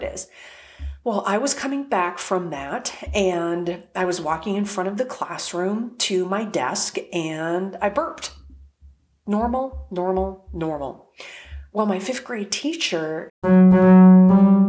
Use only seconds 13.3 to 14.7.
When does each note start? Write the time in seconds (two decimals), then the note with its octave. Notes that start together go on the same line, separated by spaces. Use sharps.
13.44 F#3
13.72 F#3
14.29 G3